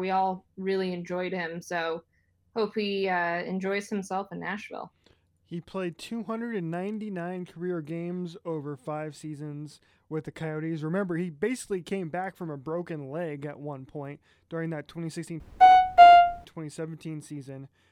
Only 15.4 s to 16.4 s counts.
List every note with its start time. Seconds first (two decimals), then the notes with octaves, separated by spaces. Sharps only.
15.61 F#5
15.98 F5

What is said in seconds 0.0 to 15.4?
We all really enjoyed him, so hope he uh, enjoys himself in Nashville. He played 299 career games over five seasons with the Coyotes. Remember, he basically came back from a broken leg at one point during that 2016